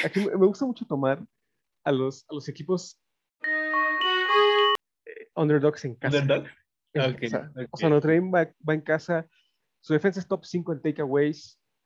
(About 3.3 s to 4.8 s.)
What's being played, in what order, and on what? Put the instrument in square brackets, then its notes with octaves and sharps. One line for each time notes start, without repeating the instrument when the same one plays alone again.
[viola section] D#4 [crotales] A#6
[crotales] C#6
[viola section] F#4 [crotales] F#7
[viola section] G#4 [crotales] C#6
[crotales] F#7